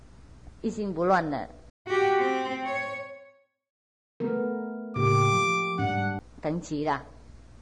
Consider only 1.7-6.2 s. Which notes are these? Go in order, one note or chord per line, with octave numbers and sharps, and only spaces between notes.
F#4 G4
C4
C#5
A3 B3 A#4
A2 C#3 A#3 G4 D6
F3
G#2 G3 D4 F#5